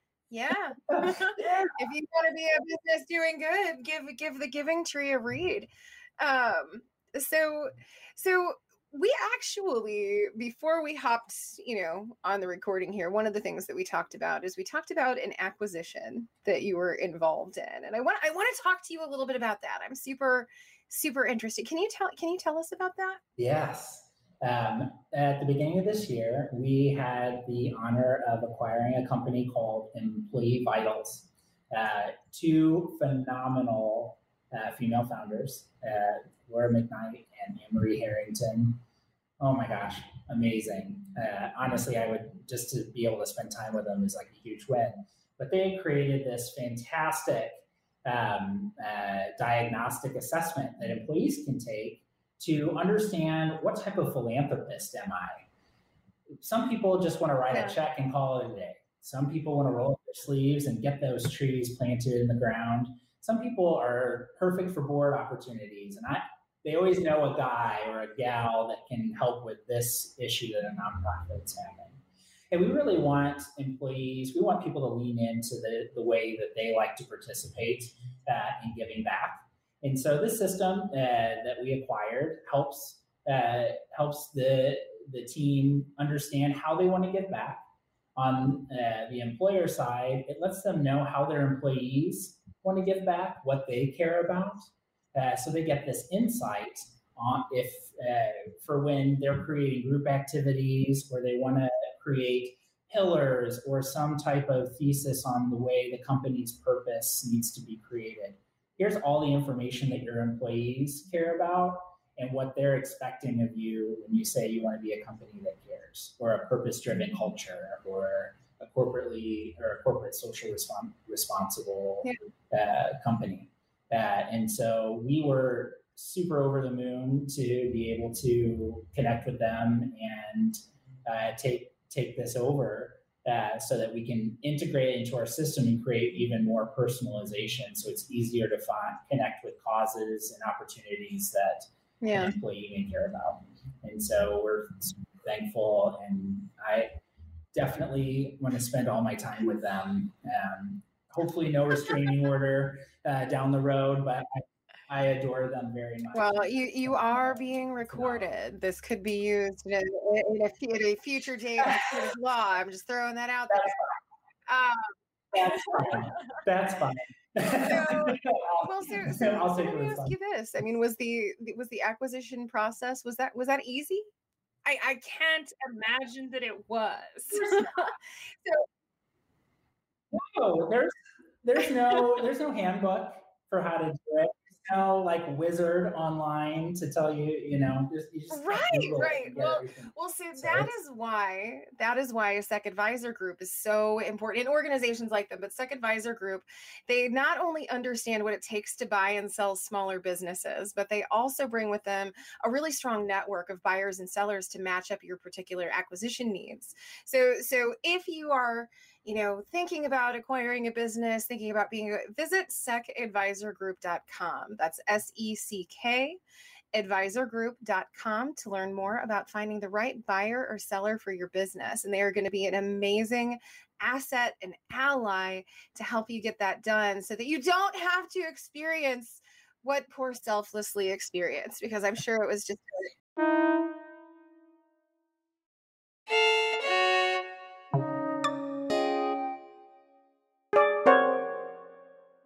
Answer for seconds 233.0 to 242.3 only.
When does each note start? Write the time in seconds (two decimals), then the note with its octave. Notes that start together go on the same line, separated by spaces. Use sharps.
233.18 D#4 E4
236.08 A4 F5
236.61 F#4 C#5
237.74 C#3 C#4 D#4
238.24 D5 A6
238.70 F4 G#4 D#5 G5
240.53 G#4 D5
240.86 C4 A#4 C5 C#5 F#5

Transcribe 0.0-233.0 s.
yeah. if you want to be a business doing good, give give the Giving Tree a read. Um, so so we actually before we hopped you know on the recording here one of the things that we talked about is we talked about an acquisition that you were involved in and i want i want to talk to you a little bit about that. I'm super super interested. Can you tell can you tell us about that? Yes. Um, at the beginning of this year we had the honor of acquiring a company called employee vitals. Uh, two phenomenal uh, female founders uh, Laura McKnight and Anne Marie Harrington. Oh my gosh, amazing. Uh, honestly, I would just to be able to spend time with them is like a huge win. But they created this fantastic um, uh, diagnostic assessment that employees can take to understand what type of philanthropist am I. Some people just want to write yeah. a check and call it a day. Some people want to roll up their sleeves and get those trees planted in the ground. Some people are perfect for board opportunities, and I they always know a guy or a gal that can help with this issue that a nonprofit's having. And we really want employees, we want people to lean into the, the way that they like to participate uh, in giving back. And so this system uh, that we acquired helps uh, helps the the team understand how they want to give back. On uh, the employer side, it lets them know how their employees want to give back, what they care about, uh, so they get this insight on if uh, for when they're creating group activities or they want to create pillars or some type of thesis on the way the company's purpose needs to be created. Here's all the information that your employees care about and what they're expecting of you when you say you want to be a company that cares or a purpose driven culture or a corporately or a corporate social respons- responsible yeah. uh, company. And so we were super over the moon to be able to connect with them and uh, take take this over uh, so that we can integrate it into our system and create even more personalization so it's easier to find connect with causes and opportunities that yeah. an employee may care about and so we're thankful and i definitely want to spend all my time with them um, hopefully no restraining order uh, down the road, but I, I, adore them very much. Well, you you are being recorded. This could be used in a, in a, in a future date of law. I'm just throwing that out there. Um, That's fine. That's fine. so, well, so, so let me ask you this. I mean, was the was the acquisition process was that was that easy? I, I can't imagine that it was. so no, there's there's no there's no handbook for how to do it no like wizard online to tell you, you know, just, you just right, right. Well, well, see, so that is why that is why a SEC advisor group is so important in organizations like them. But SEC advisor group, they not only understand what it takes to buy and sell smaller businesses, but they also bring with them a really strong network of buyers and sellers to match up your particular acquisition needs. So, so if you are you know, thinking about acquiring a business, thinking about being, a visit secadvisorgroup.com. That's S E C K advisorgroup.com to learn more about finding the right buyer or seller for your business. And they are going to be an amazing asset and ally to help you get that done so that you don't have to experience what poor selflessly experienced because I'm sure it was just